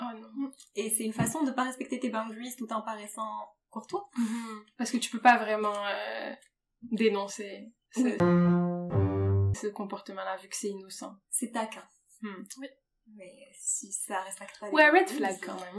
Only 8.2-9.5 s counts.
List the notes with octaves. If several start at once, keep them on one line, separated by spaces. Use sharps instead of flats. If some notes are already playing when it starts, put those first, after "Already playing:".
Already playing: F3
G2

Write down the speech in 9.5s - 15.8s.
ce comportement-là vu que c'est innocent. C'est taquin. Hmm. Oui. Mais si ça respecte pas les Ouais, red flag quand même.